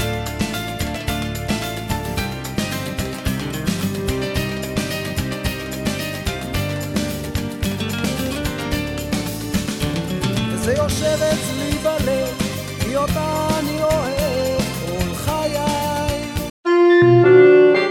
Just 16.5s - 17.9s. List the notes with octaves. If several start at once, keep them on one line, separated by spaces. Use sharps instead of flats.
F4
A6
B2
D#3 F3 D4 F#4
G#3 C#4 G4 C7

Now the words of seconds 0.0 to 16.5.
וזה יושב אצלי בלב, כי אותה